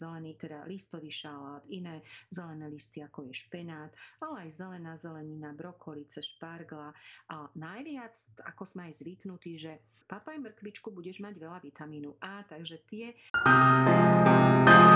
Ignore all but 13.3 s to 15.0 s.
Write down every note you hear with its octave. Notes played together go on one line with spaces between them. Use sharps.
F6
C3 D#6 G6
F3 G#3
C3
F3 G#3 D#6 G6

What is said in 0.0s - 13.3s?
zelený, teda listový šalát, iné zelené listy, ako je špenát, ale aj zelená zelenina, brokolice, špargla. A najviac, ako sme aj zvyknutí, že papaj mrkvičku budeš mať veľa vitamínu A, takže tie,